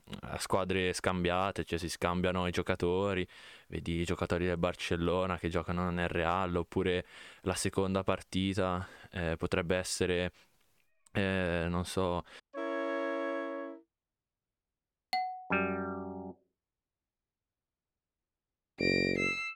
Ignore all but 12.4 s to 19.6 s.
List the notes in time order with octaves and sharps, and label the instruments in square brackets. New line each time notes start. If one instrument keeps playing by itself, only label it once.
[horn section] C#4 E4 A#4 C#5
[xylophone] F#5
[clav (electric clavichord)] F#2 G3
[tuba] F#1 [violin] A#6 D7
[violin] E6 C7